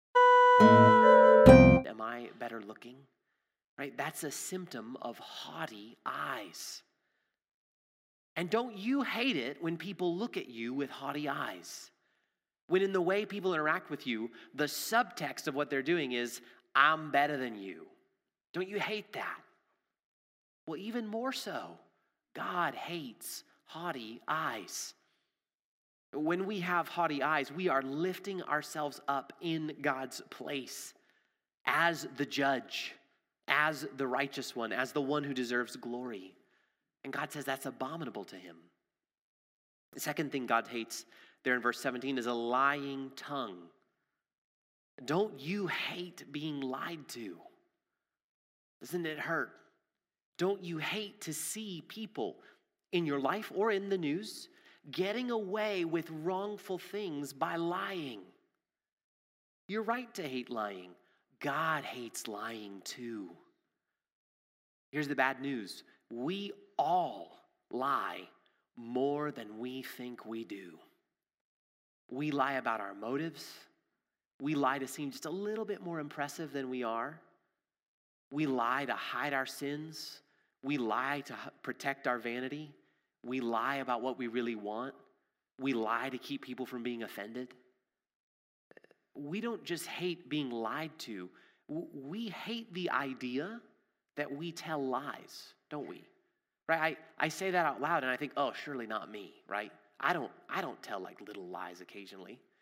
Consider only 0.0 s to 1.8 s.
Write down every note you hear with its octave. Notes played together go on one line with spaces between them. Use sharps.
B4
A2 A3 A#3 D#5
A4 C5 D5
C2 F2 B3 G5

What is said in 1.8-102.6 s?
Am I better looking? Right? That's a symptom of haughty eyes. And don't you hate it when people look at you with haughty eyes? When in the way people interact with you, the subtext of what they're doing is, I'm better than you. Don't you hate that? Well, even more so, God hates haughty eyes. When we have haughty eyes, we are lifting ourselves up in God's place as the judge, as the righteous one, as the one who deserves glory. And God says that's abominable to him. The second thing God hates there in verse 17 is a lying tongue. Don't you hate being lied to? Doesn't it hurt? Don't you hate to see people in your life or in the news getting away with wrongful things by lying? You're right to hate lying. God hates lying too. Here's the bad news we all lie more than we think we do. We lie about our motives. We lie to seem just a little bit more impressive than we are. We lie to hide our sins. We lie to protect our vanity. We lie about what we really want. We lie to keep people from being offended. We don't just hate being lied to, we hate the idea that we tell lies, don't we? Right? I, I say that out loud and I think, oh, surely not me, right? I don't, I don't tell like little lies occasionally.